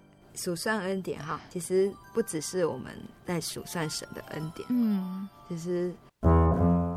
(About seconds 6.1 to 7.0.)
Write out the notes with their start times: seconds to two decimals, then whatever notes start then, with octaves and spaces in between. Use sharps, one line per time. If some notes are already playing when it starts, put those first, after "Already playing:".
6.24 E2
6.55 F2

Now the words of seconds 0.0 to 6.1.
数算恩典哈。其实不只是我们在数算神的恩典，嗯，其实